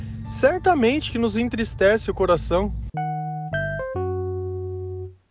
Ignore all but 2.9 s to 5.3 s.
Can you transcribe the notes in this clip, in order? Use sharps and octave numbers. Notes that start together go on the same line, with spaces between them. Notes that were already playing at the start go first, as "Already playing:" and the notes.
D#3 F#5
G1 E5 G6
C5
F#2 F#4